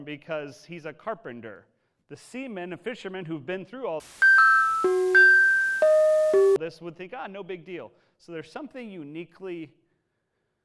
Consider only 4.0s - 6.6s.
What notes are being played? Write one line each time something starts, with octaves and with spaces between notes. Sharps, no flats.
G6
E6
F#4
G6
D#5
G4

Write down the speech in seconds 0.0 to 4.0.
because he's a carpenter. The seamen and fishermen who've been through all